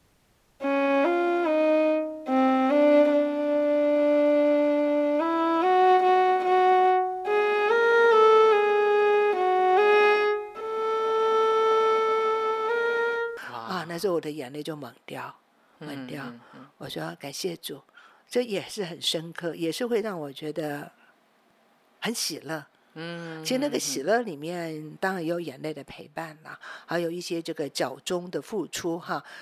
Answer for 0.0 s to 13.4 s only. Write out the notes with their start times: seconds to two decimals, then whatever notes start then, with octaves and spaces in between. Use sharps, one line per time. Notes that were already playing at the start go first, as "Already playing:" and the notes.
0.64 C#4
1.05 F4
1.46 D#4
2.29 C4
2.70 D4
3.12 D4
5.20 E4
5.62 F#4
6.03 F#4
6.45 F#4
7.28 G#4
7.70 A#4
8.12 A4
8.53 G#4
9.36 F#4
9.77 G#4
10.60 A4
12.69 A#4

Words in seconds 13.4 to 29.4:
啊，那时候我的眼泪就猛掉，猛掉。我说感谢主，这也是很深刻，也是会让我觉得很喜乐。嗯，其实那个喜乐里面当然有眼泪的陪伴啦，还有一些这个脚中的付出哈，